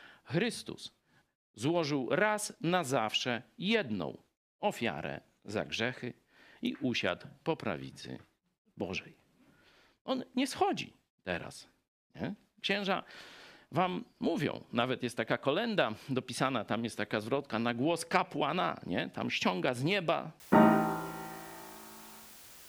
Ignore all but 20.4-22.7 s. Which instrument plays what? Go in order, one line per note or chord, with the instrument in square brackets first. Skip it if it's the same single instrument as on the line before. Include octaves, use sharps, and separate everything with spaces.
[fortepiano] A1 A2 C3 D#4 A#5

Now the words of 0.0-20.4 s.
Chrystus złożył raz na zawsze jedną ofiarę za grzechy i usiadł po prawicy Bożej. On nie schodzi teraz. Nie? Księża wam mówią, nawet jest taka kolenda dopisana, tam jest taka zwrotka na głos kapłana, nie? tam ściąga z nieba.